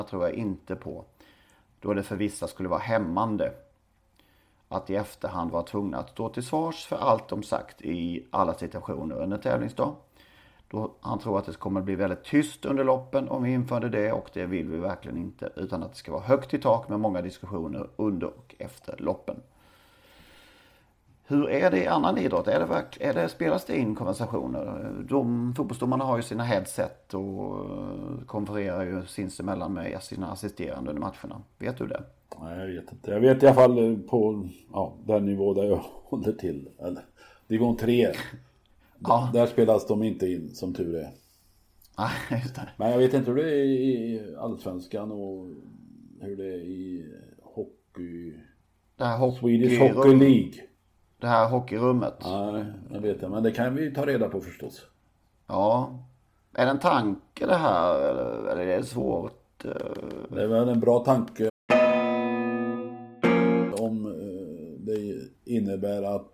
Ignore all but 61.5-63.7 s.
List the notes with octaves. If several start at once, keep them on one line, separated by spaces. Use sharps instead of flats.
A#2 B3 D#5
F3 A#3 C#4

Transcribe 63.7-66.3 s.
om eh, det innebär att